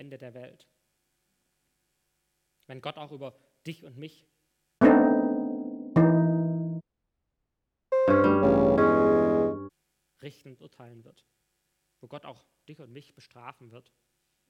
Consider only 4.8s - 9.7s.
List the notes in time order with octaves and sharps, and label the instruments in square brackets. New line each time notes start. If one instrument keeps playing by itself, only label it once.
[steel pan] A3 B3 C4 D4 D#4
E3 D#4
[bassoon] C5
[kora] G2 C#4
[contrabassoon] D2 [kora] G3
[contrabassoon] A1 [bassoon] C#3
[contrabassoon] E2 [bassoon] G#3 [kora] C#4